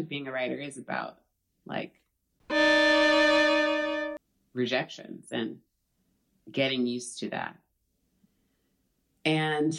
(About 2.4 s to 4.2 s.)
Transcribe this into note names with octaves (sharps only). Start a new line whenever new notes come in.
D#4 D5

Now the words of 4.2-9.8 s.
rejections and getting used to that. And